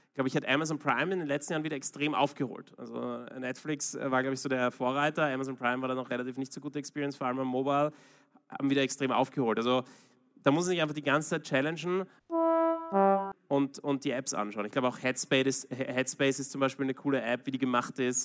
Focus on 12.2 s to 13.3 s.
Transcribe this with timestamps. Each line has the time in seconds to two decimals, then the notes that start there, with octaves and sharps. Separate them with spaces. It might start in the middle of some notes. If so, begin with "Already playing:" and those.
12.32 E4
12.93 G3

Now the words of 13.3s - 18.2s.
und, und die Apps anschauen. Ich glaube auch Headspace ist, Headspace ist zum Beispiel eine coole App, wie die gemacht ist.